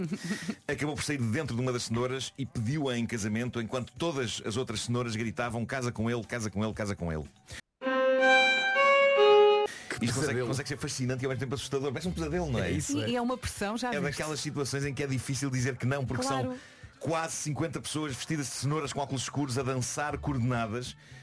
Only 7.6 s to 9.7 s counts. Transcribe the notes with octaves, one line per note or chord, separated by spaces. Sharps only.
C4
G5
C#5
G#4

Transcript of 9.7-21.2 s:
Isto consegue, consegue ser fascinante e ao mesmo tempo assustador. Parece um pesadelo, não é? E, e é uma pressão, já É viste? daquelas situações em que é difícil dizer que não, porque Claro. são quase 50 pessoas vestidas de cenouras com óculos escuros a dançar coordenadas.